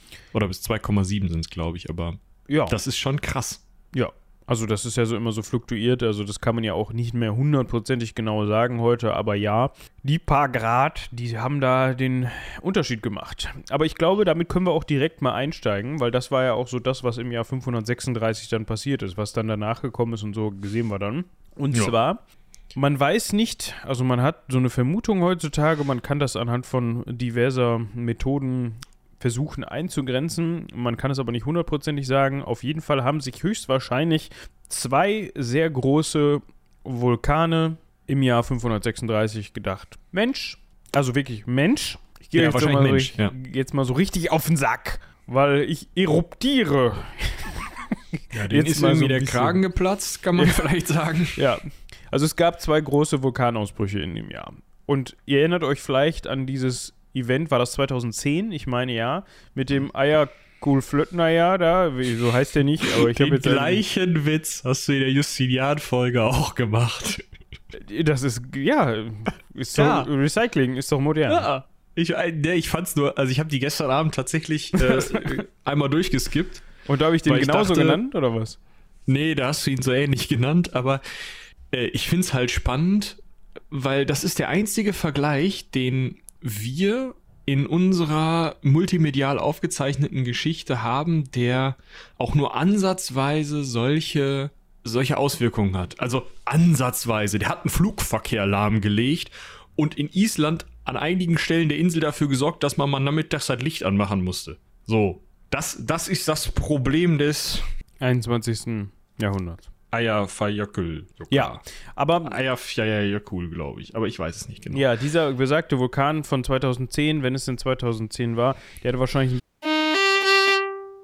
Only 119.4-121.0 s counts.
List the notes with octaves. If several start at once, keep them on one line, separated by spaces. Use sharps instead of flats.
D#4
G4
G4